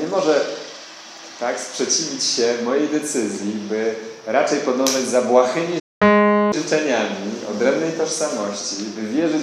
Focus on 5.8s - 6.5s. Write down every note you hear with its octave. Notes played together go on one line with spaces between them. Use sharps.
G#3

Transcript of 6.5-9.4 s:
życzeniami, odrębnej tożsamości, by wierzyć